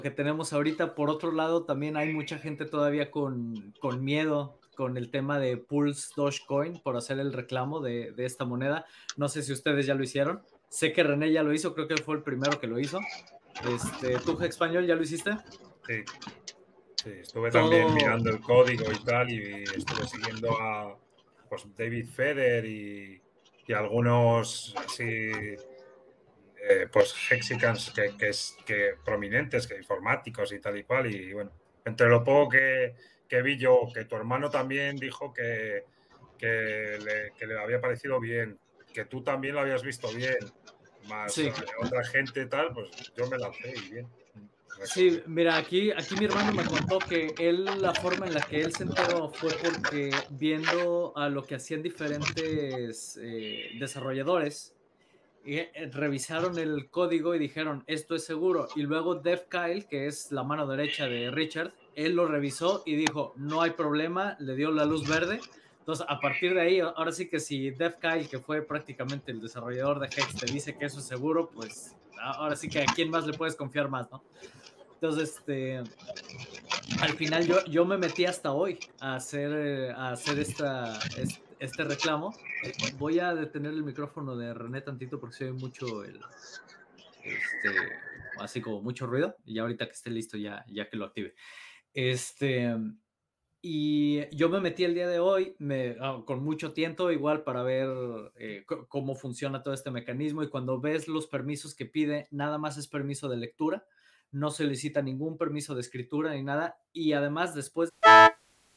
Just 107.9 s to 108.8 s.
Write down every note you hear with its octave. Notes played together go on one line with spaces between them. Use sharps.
E4 A4 E5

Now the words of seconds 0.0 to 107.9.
que tenemos ahorita. Por otro lado, también hay mucha gente todavía con, miedo con el tema de Pulse Dogecoin por hacer el reclamo de, de, esta moneda. No sé si ustedes ya lo hicieron. Sé que René ya lo hizo, creo que fue el primero que lo hizo. Este, ¿Tú, español, ya lo hiciste? Sí. Sí, estuve también mirando el código y tal, y estuve siguiendo a pues, David Feder y, algunos así, eh, pues Hexicans que, que, es, que prominentes, que informáticos y tal y cual. Y bueno, entre lo poco que, que vi yo, que tu hermano también dijo que, que, le, que le había parecido bien, que tú también lo habías visto bien, más otra gente y tal, pues yo me lancé y bien. Sí, mira, aquí, aquí mi hermano me contó que él, la forma en la que él se enteró fue porque viendo a lo que hacían diferentes eh, desarrolladores, eh, revisaron el código y dijeron, esto es seguro. Y luego Dev Kyle, que es la mano derecha de Richard, él lo revisó y dijo, no hay problema, le dio la luz verde. Entonces, a partir de ahí, ahora sí que si Dev Kyle, que fue prácticamente el desarrollador de Hex, te dice que eso es seguro, pues ahora sí que a quién más le puedes confiar más, ¿no? Entonces, este, al final yo, yo me metí hasta hoy a hacer, a hacer esta, este, reclamo. Voy a detener el micrófono de René tantito porque se oye mucho el, este, así como mucho ruido, y ahorita que esté listo ya, ya que lo active. Este, y yo me metí el día de hoy me, ah, con mucho tiempo igual para ver eh, cómo funciona todo este mecanismo y cuando ves los permisos que pide, nada más es permiso de lectura, no solicita ningún permiso de escritura ni nada. Y además después